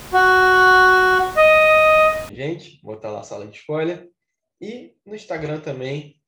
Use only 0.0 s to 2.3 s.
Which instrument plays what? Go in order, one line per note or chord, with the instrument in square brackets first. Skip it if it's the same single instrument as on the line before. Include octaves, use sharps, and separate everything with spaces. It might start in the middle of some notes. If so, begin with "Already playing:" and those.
[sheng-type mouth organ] F#4
D#5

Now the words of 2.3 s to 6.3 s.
a gente, botar lá Sala de Spoiler. E no Instagram também,